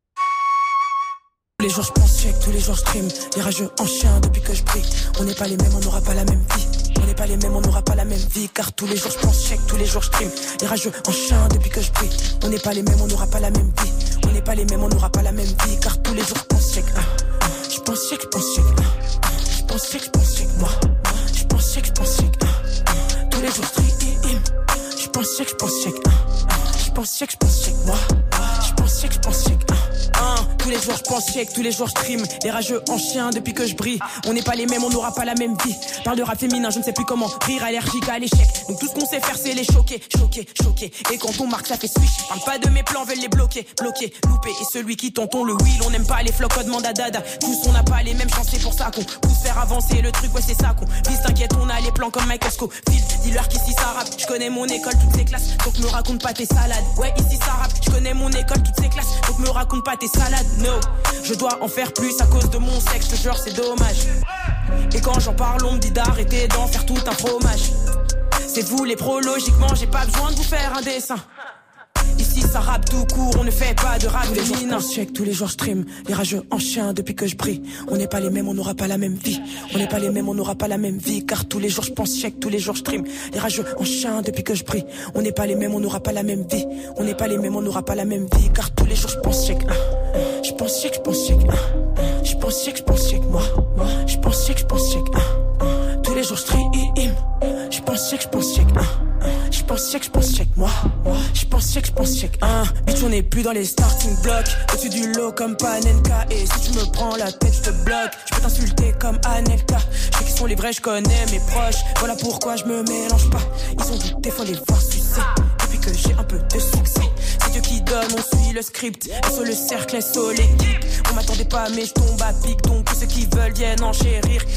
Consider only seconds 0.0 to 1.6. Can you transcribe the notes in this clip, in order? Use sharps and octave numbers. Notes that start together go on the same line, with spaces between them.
C#6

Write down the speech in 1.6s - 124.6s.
les jours je pense check, tous les jours je stream. Les rageux en chien depuis que je prie. On n'est pas les mêmes, on n'aura pas la même vie. On n'est pas les mêmes, on n'aura pas la même vie Car tous les jours je pense check, tous les jours je stream. Les rageux en chien depuis que je prie. On n'est pas les mêmes, on n'aura pas la même vie pas les mêmes, on n'aura pas la même vie Car tous les jours je pense check ah. Je pense check, je pense check ah. Je pense check, je pense check moi Je pense check, je pense check ah. Tous les jours je stream Je pense check, je pense check ah. Je pense check, je pense check moi Je pense check, je pense ah. Hein, tous les jours je pense check, tous les jours je stream Les rageux en chien depuis que je brille. On n'est pas les mêmes, on n'aura pas la même vie. Parle de rap féminin, je ne sais plus comment. Rire allergique à l'échec. Donc tout ce qu'on sait faire c'est les choquer, choquer, choquer. Et quand on marque ça fait swish. Parle pas de mes plans, veulent les bloquer, bloquer, louper. Et celui qui tonton le wheel, on n'aime pas les flocos, demande à dada. Tous on n'a pas les mêmes chances, c'est pour ça qu'on pousse faire avancer. Le truc, ouais c'est ça qu'on vise T'inquiète, on a les plans comme Michael Scofield. Dis-leur qu'ici ça rappe, je connais mon école, toutes ces classes. Donc me raconte pas tes salades. Ouais ici ça rappe, je connais mon école, toutes ces classes. Donc me raconte pas tes salades, no. Je dois en faire plus à cause de mon sexe, je jure c'est dommage. Et quand j'en parle on me dit d'arrêter d'en faire tout un fromage. C'est vous les pros, logiquement, j'ai pas besoin de vous faire un dessin. Ici ça rappe tout court, on ne fait pas de rap Tous les jours je check, tous les jours je stream Les rageux en chien depuis que je brille On n'est pas les mêmes, on n'aura pas la même vie On n'est pas les mêmes, on n'aura pas la même vie Car tous les jours je pense check, tous les jours je stream Les rageux en chien depuis que je brille On n'est pas les mêmes, on n'aura pas la même vie On n'est pas les mêmes, on n'aura pas la même vie Car tous les jours je pense check. Je pense check, je pense check. Je pense check, je pense check moi. Je pense check, je pense check. Tous les jours je stream Je pense check, je pense check ah, ah. Je pense check, je pense check moi. Je pense check, je pense check ah. Bitch on n'est plus dans les starting blocks. Au-dessus du lot comme Panenka. Et si tu me prends la tête je te bloque. Je peux t'insulter comme Anelka. Je sais qui sont les vrais, je connais mes proches. Voilà pourquoi je me mélange pas. Ils ont douté, faut les voir sucer. Depuis que j'ai un peu de succès. C'est Dieu qui donne, on suit le script. Et sur le cercle, SO l'équipe On m'attendait pas mais je tombe à pic. Donc tous ceux qui veulent viennent enchérir